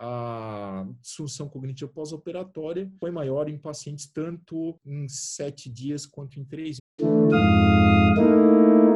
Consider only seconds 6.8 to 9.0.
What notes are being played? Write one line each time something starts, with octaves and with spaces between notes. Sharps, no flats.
D3 E3 A3
F2 G#2 F5 D#6
A3 A#3 D#4 E4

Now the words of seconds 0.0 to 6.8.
a disfunção cognitiva pós-operatória foi maior em pacientes tanto em sete dias quanto em três